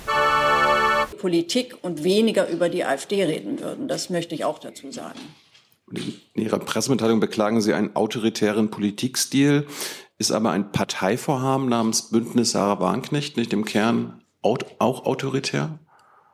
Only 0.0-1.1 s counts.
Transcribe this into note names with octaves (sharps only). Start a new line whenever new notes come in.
D2 A4 D5 C#6 E6 F#6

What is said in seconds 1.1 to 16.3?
Politik und weniger über die AfD reden würden. Das möchte ich auch dazu sagen. In Ihrer Pressemitteilung beklagen Sie einen autoritären Politikstil, ist aber ein Parteivorhaben namens Bündnis Sarah Warnknecht nicht im Kern auch autoritär?